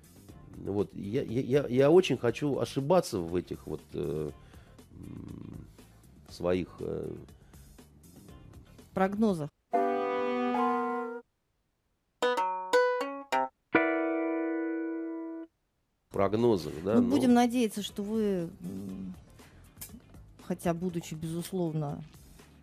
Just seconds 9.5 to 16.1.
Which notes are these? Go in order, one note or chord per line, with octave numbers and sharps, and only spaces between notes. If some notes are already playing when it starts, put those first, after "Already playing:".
B3 D4 G4 B4 F5
A#4 F#5 G#5 C6
B3
F#3
B4
C#4
C3
E4 A#4 B4 D5 E5 F#5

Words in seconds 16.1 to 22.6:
Прогнозах, да. Мы ну, будем надеяться, что вы, хотя будучи безусловно